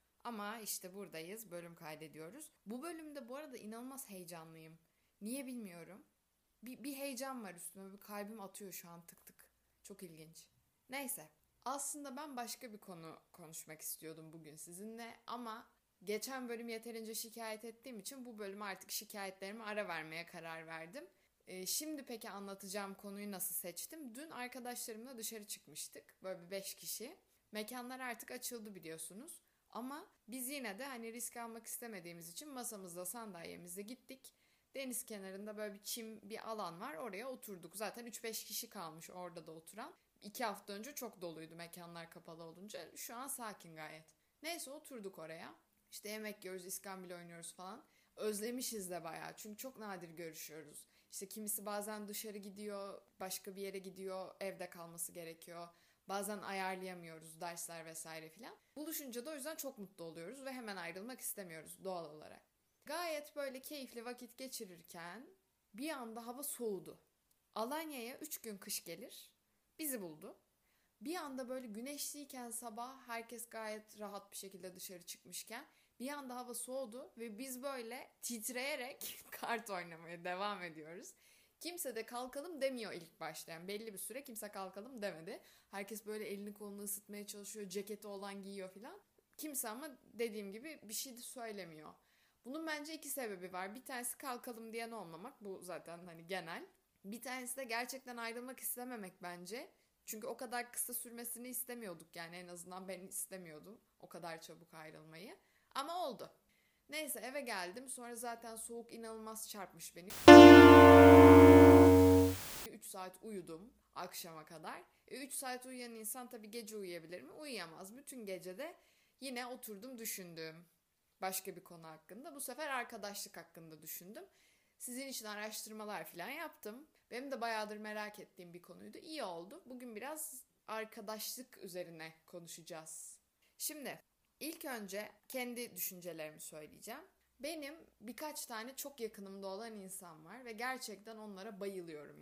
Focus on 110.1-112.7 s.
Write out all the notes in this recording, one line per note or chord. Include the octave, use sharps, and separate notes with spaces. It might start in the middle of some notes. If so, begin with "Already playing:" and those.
F#2 D4 F4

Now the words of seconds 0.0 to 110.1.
Ama işte buradayız. Bölüm kaydediyoruz. Bu bölümde bu arada inanılmaz heyecanlıyım. Niye bilmiyorum. Bir, bir heyecan var üstüme. Bir kalbim atıyor şu an tık tık. Çok ilginç. Neyse. Aslında ben başka bir konu konuşmak istiyordum bugün sizinle ama geçen bölüm yeterince şikayet ettiğim için bu bölüm artık şikayetlerime ara vermeye karar verdim. Ee, şimdi peki anlatacağım konuyu nasıl seçtim? Dün arkadaşlarımla dışarı çıkmıştık. Böyle bir beş kişi. Mekanlar artık açıldı biliyorsunuz. Ama biz yine de hani risk almak istemediğimiz için masamızda sandalyemizde gittik. Deniz kenarında böyle bir çim bir alan var. Oraya oturduk. Zaten 3-5 kişi kalmış orada da oturan. İki hafta önce çok doluydu mekanlar kapalı olunca. Şu an sakin gayet. Neyse oturduk oraya. İşte yemek yiyoruz, iskambil oynuyoruz falan. Özlemişiz de bayağı. Çünkü çok nadir görüşüyoruz. İşte kimisi bazen dışarı gidiyor, başka bir yere gidiyor, evde kalması gerekiyor. Bazen ayarlayamıyoruz dersler vesaire filan. Buluşunca da o yüzden çok mutlu oluyoruz ve hemen ayrılmak istemiyoruz doğal olarak. Gayet böyle keyifli vakit geçirirken bir anda hava soğudu. Alanya'ya 3 gün kış gelir. Bizi buldu. Bir anda böyle güneşliyken sabah herkes gayet rahat bir şekilde dışarı çıkmışken bir anda hava soğudu ve biz böyle titreyerek kart oynamaya devam ediyoruz. Kimse de kalkalım demiyor ilk başta. Yani belli bir süre kimse kalkalım demedi. Herkes böyle elini kolunu ısıtmaya çalışıyor. Ceketi olan giyiyor filan. Kimse ama dediğim gibi bir şey de söylemiyor. Bunun bence iki sebebi var. Bir tanesi kalkalım diyen olmamak. Bu zaten hani genel. Bir tanesi de gerçekten ayrılmak istememek bence. Çünkü o kadar kısa sürmesini istemiyorduk yani en azından ben istemiyordum o kadar çabuk ayrılmayı. Ama oldu. Neyse eve geldim. Sonra zaten soğuk inanılmaz çarpmış beni.